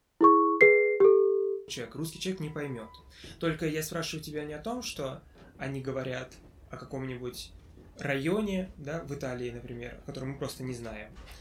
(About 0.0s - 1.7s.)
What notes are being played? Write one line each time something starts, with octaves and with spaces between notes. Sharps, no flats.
E4 G#4 C#6
G#4 B4 C7
G4 A4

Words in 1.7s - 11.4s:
человека. Русский человек не поймет. Только я спрашиваю тебя не о том, что они говорят о каком-нибудь районе, да, в Италии, например, о котором мы просто не знаем,